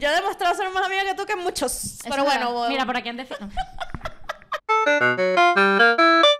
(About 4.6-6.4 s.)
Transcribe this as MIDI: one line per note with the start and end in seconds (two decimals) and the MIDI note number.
4.69 4.84 69
4.86 4.98 62
5.00 5.12 47
5.18 5.32 54
5.36 5.51 65
5.56 5.76 55
5.79 5.91 58
5.98 6.18 64
6.23 6.32 74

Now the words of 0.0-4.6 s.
Yo he demostrado ser más amiga que tú que muchos. Eso Pero bueno, voy- mira, por aquí han defi- no.